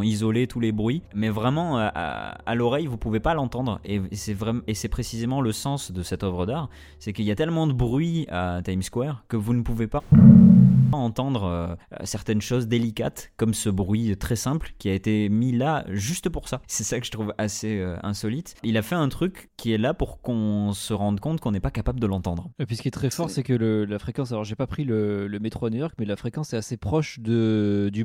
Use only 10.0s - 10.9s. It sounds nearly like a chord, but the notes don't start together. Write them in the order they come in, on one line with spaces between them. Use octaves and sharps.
D#3 A3 F#3 C3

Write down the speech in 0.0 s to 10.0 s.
isolé tous les bruits. Mais vraiment à, à- l'oreille vous pouvez pas l'entendre et c'est vraiment et c'est précisément le sens de cette œuvre d'art, c'est qu'il y a tellement de bruit à Times Square que vous ne pouvez pas